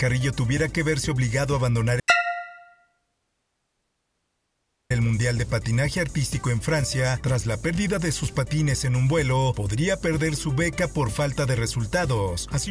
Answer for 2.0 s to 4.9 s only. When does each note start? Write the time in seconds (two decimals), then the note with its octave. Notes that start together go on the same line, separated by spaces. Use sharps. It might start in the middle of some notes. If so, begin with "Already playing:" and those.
2.08 F5 F6 A#6 B6 E7